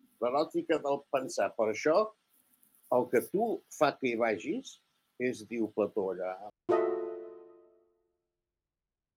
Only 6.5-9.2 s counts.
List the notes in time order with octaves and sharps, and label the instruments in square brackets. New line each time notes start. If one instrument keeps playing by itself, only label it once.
[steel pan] F4 F#4 A4 D#5 E5